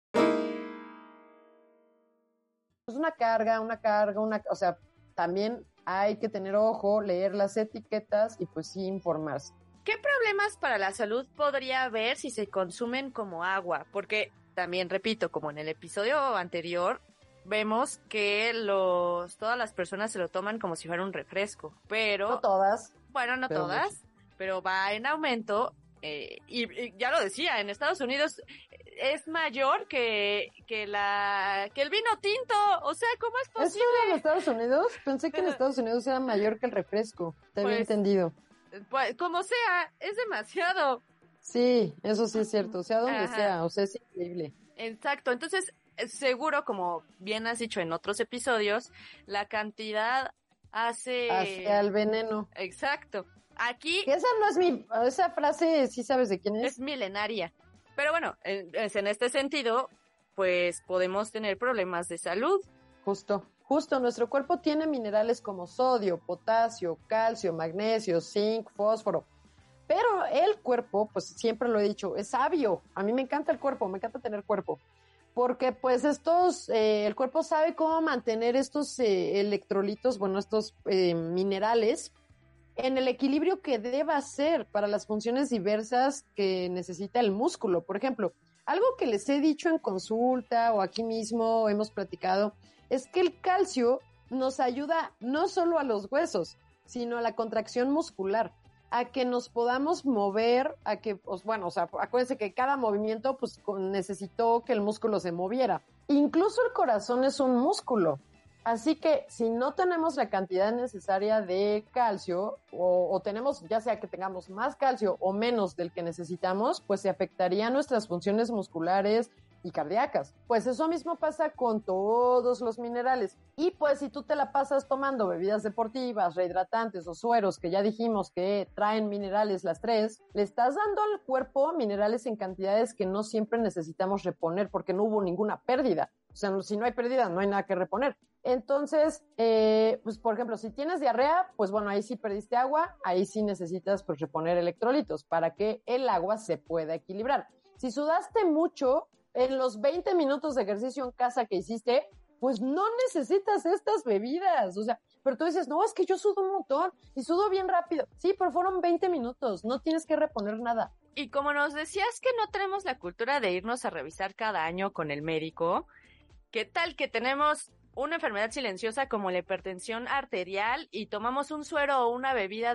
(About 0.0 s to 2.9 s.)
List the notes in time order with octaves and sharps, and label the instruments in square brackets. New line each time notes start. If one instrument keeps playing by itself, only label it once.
[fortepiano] G#3 A#3 D#4 E4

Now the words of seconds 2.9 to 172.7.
es una carga, una carga, una, o sea, también hay que tener ojo, leer las etiquetas y pues sí informarse. ¿Qué problemas para la salud podría haber si se consumen como agua? Porque también repito, como en el episodio anterior, vemos que los todas las personas se lo toman como si fuera un refresco, pero no todas. Bueno, no todas, pero va en aumento eh, y, y, ya lo decía, en Estados Unidos es mayor que, que la, que el vino tinto. O sea, ¿cómo es posible? ¿Es en Estados Unidos? Pensé que en Estados Unidos era mayor que el refresco. Te pues, había entendido. Pues, como sea, es demasiado. Sí, eso sí es cierto, o sea, donde Ajá. sea, o sea, es increíble. Exacto, entonces, seguro, como bien has dicho en otros episodios, la cantidad hace... Hacia el veneno. Exacto. Aquí... Esa no es mi... Esa frase, sí sabes de quién es. Es milenaria. Pero bueno, es en este sentido, pues podemos tener problemas de salud. Justo. Justo, nuestro cuerpo tiene minerales como sodio, potasio, calcio, magnesio, zinc, fósforo. Pero el cuerpo, pues siempre lo he dicho, es sabio. A mí me encanta el cuerpo, me encanta tener cuerpo. Porque pues estos, eh, el cuerpo sabe cómo mantener estos eh, electrolitos, bueno, estos eh, minerales en el equilibrio que deba ser para las funciones diversas que necesita el músculo. Por ejemplo, algo que les he dicho en consulta o aquí mismo hemos platicado es que el calcio nos ayuda no solo a los huesos, sino a la contracción muscular, a que nos podamos mover, a que, pues bueno, o sea, acuérdense que cada movimiento pues necesitó que el músculo se moviera. Incluso el corazón es un músculo. Así que si no tenemos la cantidad necesaria de calcio o, tenemos, ya sea que tengamos más calcio o menos del que necesitamos, pues se afectaría nuestras funciones musculares, y cardíacas. Pues eso mismo pasa con todos los minerales. Y pues si tú te la pasas tomando bebidas deportivas, rehidratantes o sueros, que ya dijimos que traen minerales las tres, le estás dando al cuerpo minerales en cantidades que no siempre necesitamos reponer porque no hubo ninguna pérdida. O sea, si no hay pérdida, no hay nada que reponer. Entonces, eh, pues por ejemplo, si tienes diarrea, pues bueno, ahí sí perdiste agua, ahí sí necesitas pues reponer electrolitos para que el agua se pueda equilibrar. Si sudaste mucho, en los 20 minutos de ejercicio en casa que hiciste, pues no necesitas estas bebidas. O sea, pero tú dices, no, es que yo sudo un montón y sudo bien rápido. Sí, pero fueron 20 minutos, no tienes que reponer nada. Y como nos decías que no tenemos la cultura de irnos a revisar cada año con el médico, ¿qué tal que tenemos una enfermedad silenciosa como la hipertensión arterial y tomamos un suero o una bebida